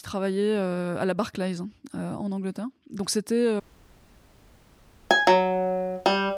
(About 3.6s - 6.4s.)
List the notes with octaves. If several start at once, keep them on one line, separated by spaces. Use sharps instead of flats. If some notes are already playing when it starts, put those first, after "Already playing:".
G#5
F#3
G3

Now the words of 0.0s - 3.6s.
travaillaient euh, à la Barclays hein, en Angleterre. Donc c'était